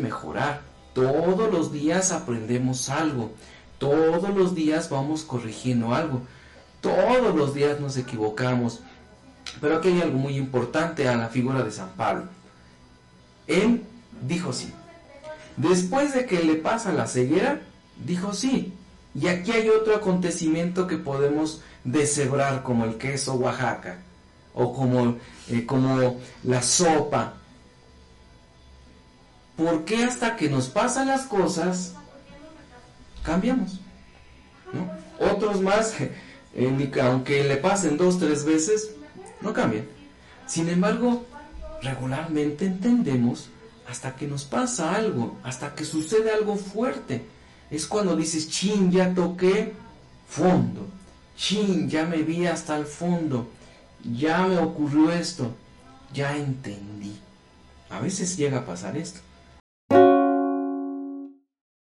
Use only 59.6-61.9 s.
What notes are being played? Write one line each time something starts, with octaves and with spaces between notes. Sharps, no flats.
C#4 F4 F#4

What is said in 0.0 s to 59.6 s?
mejorar. Todos los días aprendemos algo. Todos los días vamos corrigiendo algo. Todos los días nos equivocamos. Pero aquí hay algo muy importante a la figura de San Pablo. Él dijo sí. Después de que le pasa la ceguera, dijo sí. Y aquí hay otro acontecimiento que podemos deshebrar como el queso Oaxaca o como, eh, como la sopa. ¿Por qué hasta que nos pasan las cosas cambiamos. Otros más, aunque le pasen dos, tres veces, no cambian. Sin embargo, regularmente entendemos hasta que nos pasa algo, hasta que sucede algo fuerte. Es cuando dices, chin, ya toqué fondo. Chin, ya me vi hasta el fondo. Ya me ocurrió esto. Ya entendí. A veces llega a pasar esto.